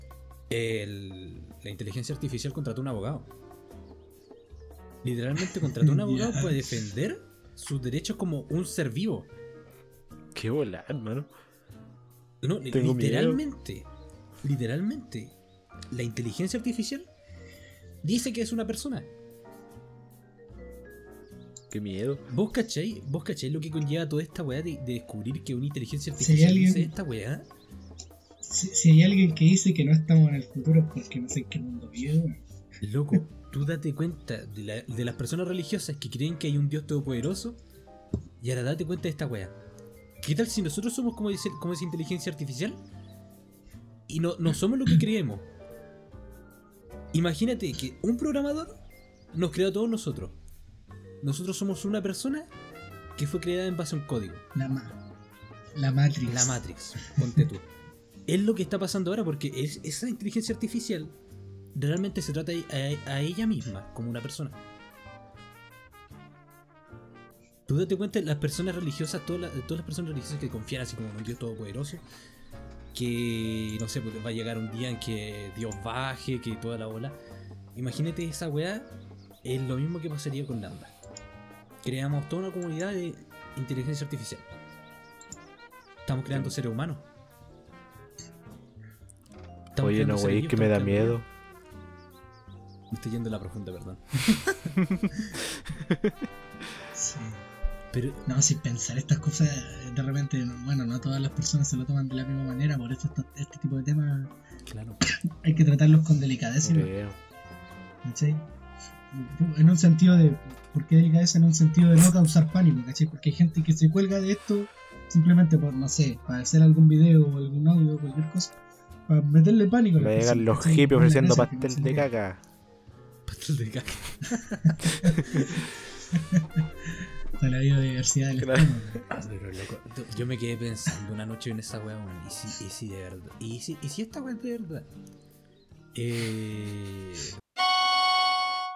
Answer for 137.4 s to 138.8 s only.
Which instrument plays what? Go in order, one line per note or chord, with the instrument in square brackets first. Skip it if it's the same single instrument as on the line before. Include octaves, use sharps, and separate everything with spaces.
[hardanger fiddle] F#5 C#6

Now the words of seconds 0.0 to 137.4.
el- la inteligencia artificial contrató un abogado. Literalmente contrató un abogado para defender sus derechos como un ser vivo. Qué volar, hermano. No, Tengo literalmente, literalmente, la inteligencia artificial dice que es una persona. Qué miedo. ¿Vos cachai? ¿Vos cachai lo que conlleva toda esta weá de, de descubrir que una inteligencia artificial alguien- dice esta weá? Si, si hay alguien que dice que no estamos en el futuro es porque no sé en qué mundo vive. Loco, tú date cuenta de, la- de las personas religiosas que creen que hay un Dios todopoderoso y ahora date cuenta de esta weá. ¿Qué tal si nosotros somos como, dice- como esa inteligencia artificial? Y no, no somos lo que creemos. Imagínate que un programador nos creó a todos nosotros. Nosotros somos una persona que fue creada en base a un código. La, ma- la Matrix. La Matrix, ponte tú. es lo que está pasando ahora porque es, esa inteligencia artificial realmente se trata a, a ella misma como una persona. Tú date cuenta, las personas religiosas, todas las, todas las personas religiosas que confían así como en un Dios todopoderoso, que no sé, pues va a llegar un día en que Dios baje, que toda la ola. Imagínate esa weá, es lo mismo que pasaría con Lambda. Creamos toda una comunidad de inteligencia artificial. Estamos creando seres humanos. Estamos Oye, no, wey, que me da miedo. Me estoy yendo a la profunda, perdón. Sí. Pero No, sin pensar estas cosas, de repente, bueno, no todas las personas se lo toman de la misma manera, por eso esto- este tipo de temas Claro. hay que tratarlos con delicadeza. ¿cachai? En un sentido de. ¿Por qué delicadeza? En un sentido de no causar pánico, ¿cachai? Porque hay gente que se cuelga de esto simplemente por, no sé, para hacer algún video o algún audio o cualquier cosa Para meterle pánico a Va la a llegar los ¿cachai? hippies ofreciendo que no pastel de caca. Pastel de caca. La biodiversidad del Claro. estómago. Ah, pero loco, yo me quedé pensando una noche en esa weá, y si, y si de verdad, y si, y si esta weá es de verdad. Eh,